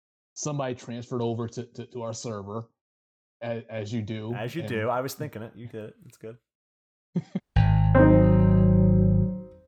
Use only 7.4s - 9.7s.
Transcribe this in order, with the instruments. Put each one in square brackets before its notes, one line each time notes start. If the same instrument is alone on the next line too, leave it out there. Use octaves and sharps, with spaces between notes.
[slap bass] G#1
[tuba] F#3 [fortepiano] C4 D#4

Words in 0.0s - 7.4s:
somebody transferred over to, to, to our server, as, as, you do. As you and, do. I was thinking it. You did it. It's good.